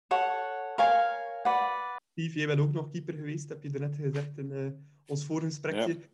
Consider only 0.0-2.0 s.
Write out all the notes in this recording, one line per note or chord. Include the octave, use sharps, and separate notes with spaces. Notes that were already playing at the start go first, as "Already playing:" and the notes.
A4 C#5 F#5
A#4 C#5 F5 G#5
B4 D5 F#5